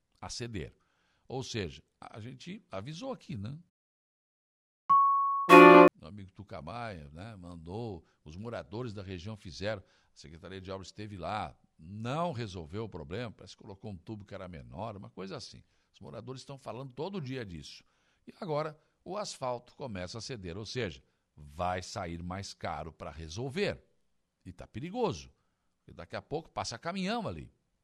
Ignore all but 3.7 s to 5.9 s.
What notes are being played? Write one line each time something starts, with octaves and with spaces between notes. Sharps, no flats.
C#6
F3 D4 F#4 D5 C#6 D#7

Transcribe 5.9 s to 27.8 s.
O amigo Tucamaia, né? Mandou, os moradores da região fizeram, a Secretaria de Obras esteve lá, não resolveu o problema, parece que colocou um tubo que era menor, uma coisa assim. Os moradores estão falando todo dia disso. E agora o asfalto começa a ceder, ou seja, vai sair mais caro para resolver. E está perigoso. Porque daqui a pouco passa caminhão ali.